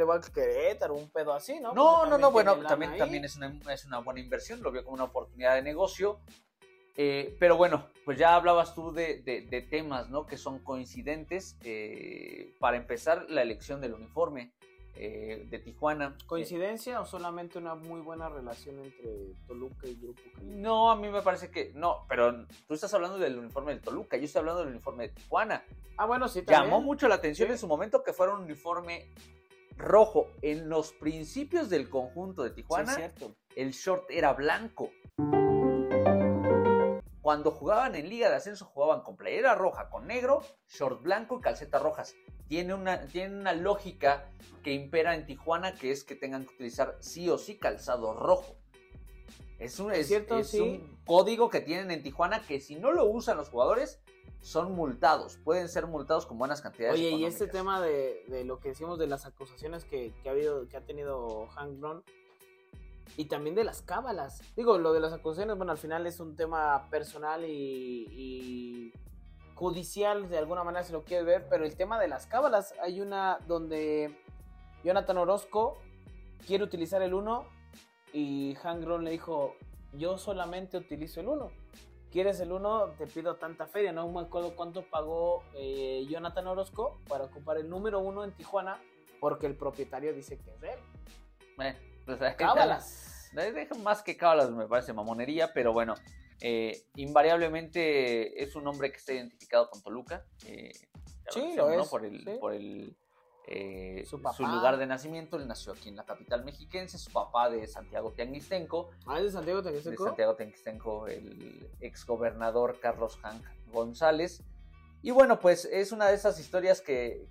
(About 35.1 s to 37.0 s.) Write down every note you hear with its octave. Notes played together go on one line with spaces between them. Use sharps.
D3
D3 G4
D2
C4
C4
G2 C5
G3 D5
G2 C5
G2
C5
G3 A#4
G3 A#4
C5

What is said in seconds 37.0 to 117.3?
Cuando jugaban en Liga de Ascenso jugaban con playera roja, con negro, short blanco y calcetas rojas. Tiene una, tiene una lógica que impera en Tijuana, que es que tengan que utilizar sí o sí calzado rojo. Es un, es, cierto, un código que tienen en Tijuana que si no lo usan los jugadores, son multados, pueden ser multados con buenas cantidades. Oye, y este tema de, lo que decimos de las acusaciones que, ha habido, que ha tenido Hank Brown, y también de las cábalas. Digo, lo de las acusaciones, bueno, al final es un tema personal y, judicial, de alguna manera se lo quiere ver, pero el tema de las cábalas, hay una donde Jonathan Orozco quiere utilizar el 1 y Hangron le dijo, yo solamente utilizo el 1. ¿Quieres el 1? Te pido tanta feria, no me acuerdo cuánto pagó eh, Jonathan Orozco para ocupar el número 1 en Tijuana, porque el propietario dice que es de él. Eh, cábalas. Más que cábalas me parece mamonería, pero bueno, eh, invariablemente es un hombre que está identificado con Toluca. Eh, sí, lo es. Por el, por el eh, Su lugar de nacimiento. Él nació aquí en la capital mexiquense. Su papá de Santiago Tianguistenco. Ah, ¿es de Santiago De Teguisteco? Santiago Tianguistenco, el exgobernador Carlos Hank González. Y bueno, pues es una de esas historias que,